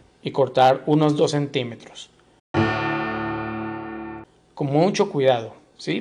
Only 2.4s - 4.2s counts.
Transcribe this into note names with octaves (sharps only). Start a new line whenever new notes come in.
D2 A2